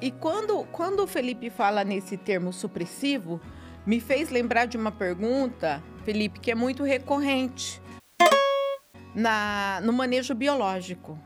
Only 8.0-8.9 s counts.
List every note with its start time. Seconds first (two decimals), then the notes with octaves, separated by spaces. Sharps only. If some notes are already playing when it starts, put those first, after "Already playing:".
8.20 F4
8.26 D#5
8.31 C#5